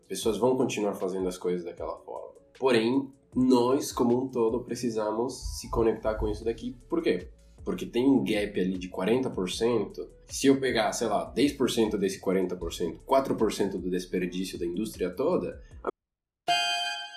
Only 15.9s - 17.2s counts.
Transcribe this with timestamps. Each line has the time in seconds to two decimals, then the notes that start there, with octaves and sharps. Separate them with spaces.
16.48 F5 G#5 G6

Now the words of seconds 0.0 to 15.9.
Pessoas vão continuar fazendo as coisas daquela forma. Porém, nós como um todo precisamos se conectar com isso daqui. Por quê? Porque tem um gap ali de 40%. Se eu pegar, sei lá, 10% desse 40%, 4% do desperdício da indústria toda, a